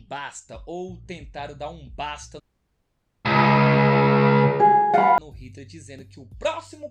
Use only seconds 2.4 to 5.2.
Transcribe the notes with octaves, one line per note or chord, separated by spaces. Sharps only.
C#2
G#4
F5 F#5 B5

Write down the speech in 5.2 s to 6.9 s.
no Hitler, dizendo que o próximo